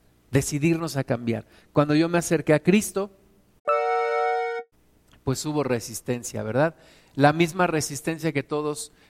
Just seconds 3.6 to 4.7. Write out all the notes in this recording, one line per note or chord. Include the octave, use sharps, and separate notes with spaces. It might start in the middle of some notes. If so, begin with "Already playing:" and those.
A#4 D5 F#5 E6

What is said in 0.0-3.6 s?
decidirnos a cambiar. Cuando yo me acerqué a Cristo,